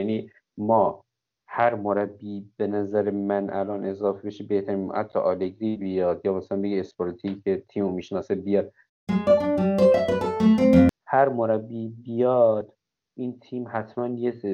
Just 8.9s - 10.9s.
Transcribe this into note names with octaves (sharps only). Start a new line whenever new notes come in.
G#3
D5
D4
G3
C5
E5
B4
A4
A3
C4
F2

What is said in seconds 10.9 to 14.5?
هر مربی بیاد این تیم حتما یه